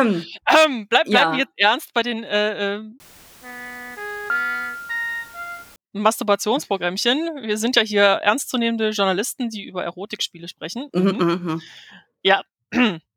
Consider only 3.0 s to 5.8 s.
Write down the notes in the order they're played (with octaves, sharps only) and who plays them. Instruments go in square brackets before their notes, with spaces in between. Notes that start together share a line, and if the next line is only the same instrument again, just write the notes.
[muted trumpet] B3
G#4
[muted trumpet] B3 [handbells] F6
[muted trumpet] A#5
F5